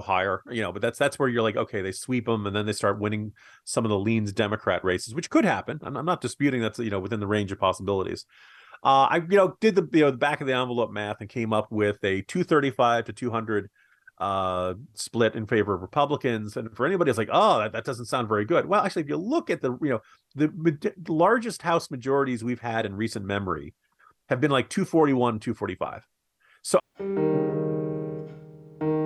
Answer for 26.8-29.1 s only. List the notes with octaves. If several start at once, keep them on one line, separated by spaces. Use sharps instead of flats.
G3
D#3
C#3
D#3
D#3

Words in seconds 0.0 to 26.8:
higher you know but that's that's where you're like okay they sweep them and then they start winning some of the leans democrat races which could happen. I'm, I'm not disputing that's you know within the range of possibilities. Uh i you know did the you know the back of the envelope math and came up with a 235 to 200 uh split in favor of republicans. And for anybody it's like oh that, that doesn't sound very good. Well actually if you look at the you know the, the largest house majorities we've had in recent memory have been like 241 245 so